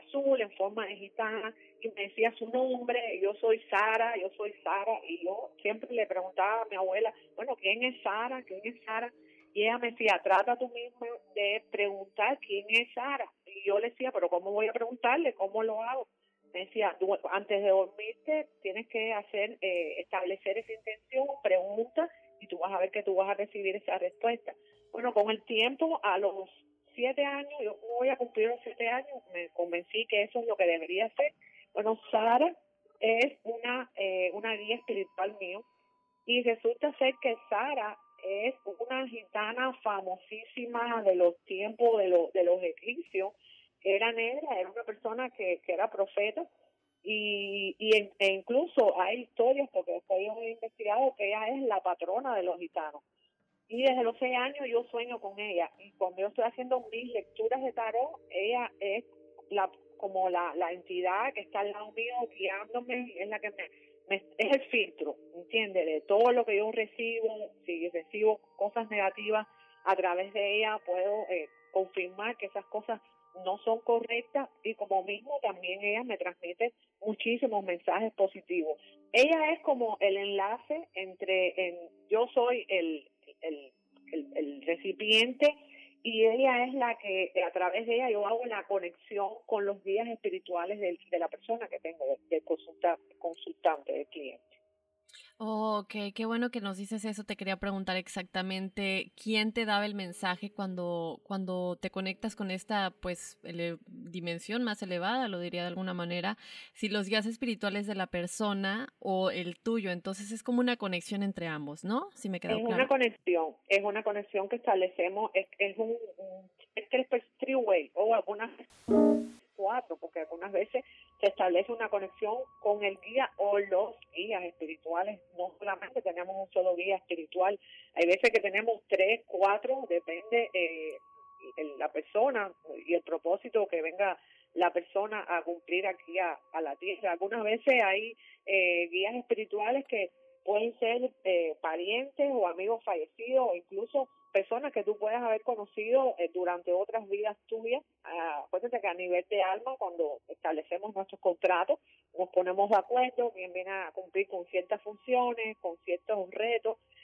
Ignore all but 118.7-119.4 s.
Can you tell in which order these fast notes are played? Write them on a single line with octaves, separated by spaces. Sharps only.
A#3 G#4 D#5 D4